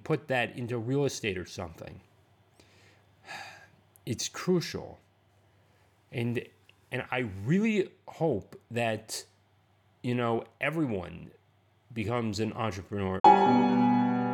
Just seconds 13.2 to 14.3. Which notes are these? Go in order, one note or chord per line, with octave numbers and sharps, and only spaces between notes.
G3 F#5 G#5
B2